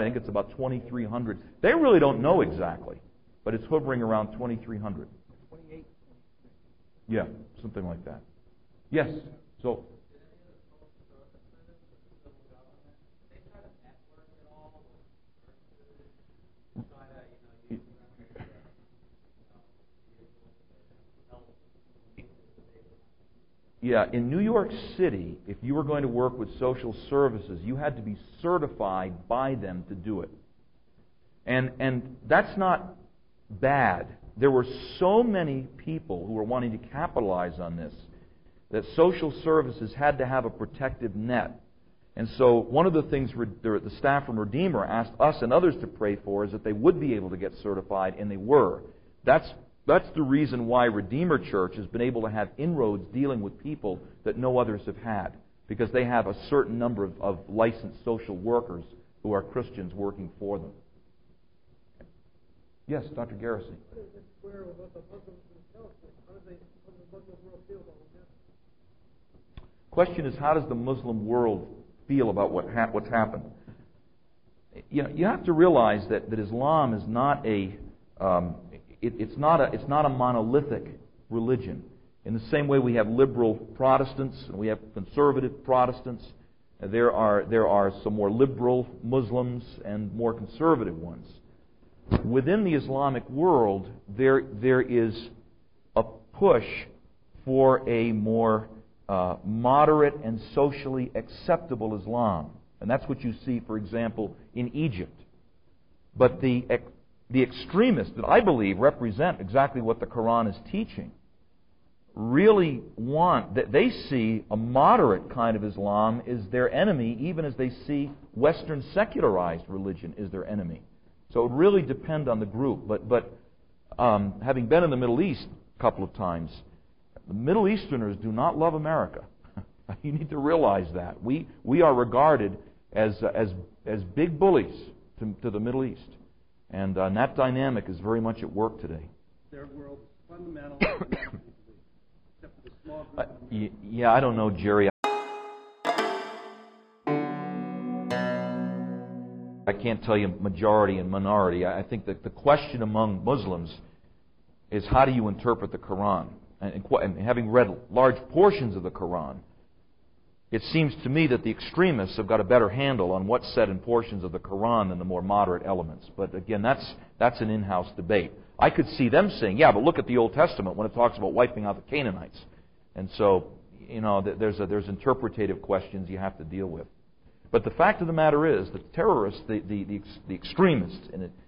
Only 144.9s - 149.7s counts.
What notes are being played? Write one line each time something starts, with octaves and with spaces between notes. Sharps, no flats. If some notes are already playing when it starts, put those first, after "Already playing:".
G#4
E3 E4 F5
A3 G4
D3 F#3 B3
B2